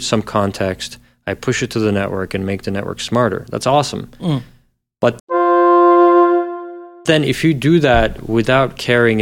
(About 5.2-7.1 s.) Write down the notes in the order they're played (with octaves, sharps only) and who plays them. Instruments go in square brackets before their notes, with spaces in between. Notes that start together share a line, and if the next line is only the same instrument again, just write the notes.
[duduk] F4 [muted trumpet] C5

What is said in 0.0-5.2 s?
some context, I push it to the network and make the network smarter. That's awesome. Mm. But